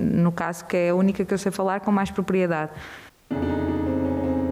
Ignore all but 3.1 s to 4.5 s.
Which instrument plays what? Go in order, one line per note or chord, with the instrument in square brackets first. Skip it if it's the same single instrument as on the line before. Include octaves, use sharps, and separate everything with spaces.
[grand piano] F1 E2 C#3 D4
D4
D#4
D4
C4
C#4
C#4
C4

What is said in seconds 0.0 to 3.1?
no caso, que é a única que eu sei falar com mais propriedade.